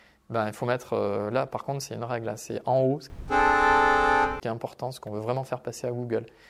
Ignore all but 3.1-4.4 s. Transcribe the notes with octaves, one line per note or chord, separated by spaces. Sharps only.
C4 D4 G#4 A4